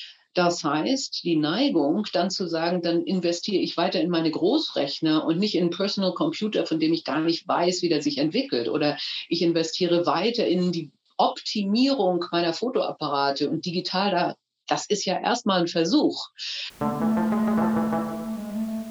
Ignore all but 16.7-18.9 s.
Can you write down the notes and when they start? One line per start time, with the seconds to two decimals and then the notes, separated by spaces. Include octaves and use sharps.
16.81 D3 A3
16.91 B3
17.00 E3 A3
17.17 F3
17.32 G#3
17.48 G#3
17.58 E3
17.62 F3
17.76 E3
17.93 E3
18.22 A3
18.37 G#3
18.53 A3
18.67 A3